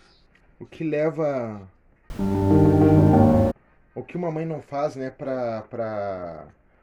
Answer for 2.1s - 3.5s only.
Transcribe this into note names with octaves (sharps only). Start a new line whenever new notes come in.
G2
G2
D#3
D#3
D#3
G#1
D#2